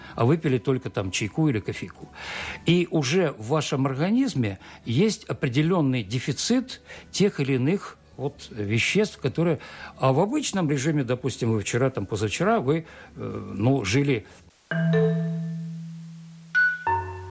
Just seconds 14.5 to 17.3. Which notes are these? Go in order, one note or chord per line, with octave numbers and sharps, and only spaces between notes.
E3
A4
F#6
F#2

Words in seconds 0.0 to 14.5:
а выпили только там чайку или кофейку. И уже в вашем организме есть определенный дефицит тех или иных вот веществ, которые... А в обычном режиме, допустим, вы вчера, там, позавчера, вы, э, ну, жили